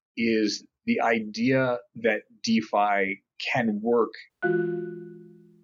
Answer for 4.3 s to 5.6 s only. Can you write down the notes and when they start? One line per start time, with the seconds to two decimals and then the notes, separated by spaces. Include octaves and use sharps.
4.43 E3 G#3 F4 F#4 F5 F#6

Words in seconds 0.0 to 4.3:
is the idea that DeFi can work